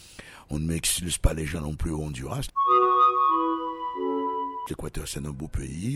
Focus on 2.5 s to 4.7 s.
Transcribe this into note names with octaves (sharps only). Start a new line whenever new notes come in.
C#6
F#4 B4 D#6
C#6
D#6
C#6
E4 B4 B5
C#4 F#4 A4 C#5